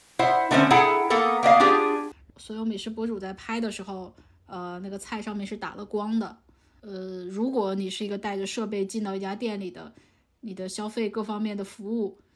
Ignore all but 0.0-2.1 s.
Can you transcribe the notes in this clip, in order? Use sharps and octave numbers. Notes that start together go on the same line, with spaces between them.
E4 C5 F#5
D3 A3 C4 C#4 A#4 C5
E4 G#4 A4 F#5 G5 A#5
A#3 B3 A4 A#4
A#3 B3 D#5 F5
D4 F4 G4 G#4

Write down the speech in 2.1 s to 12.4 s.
所有美食博主在拍的时候，呃，那个菜上面是打了光的。呃，如果你是一个带着设备进到一家店里的，你的消费各方面的服务